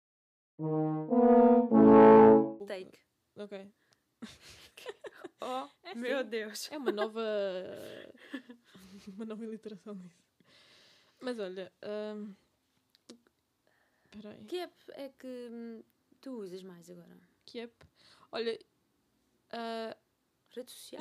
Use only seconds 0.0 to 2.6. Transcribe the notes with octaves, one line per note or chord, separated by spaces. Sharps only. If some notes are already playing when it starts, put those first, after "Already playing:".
D#3
A#3 B3
C#3 A3 C#4 E4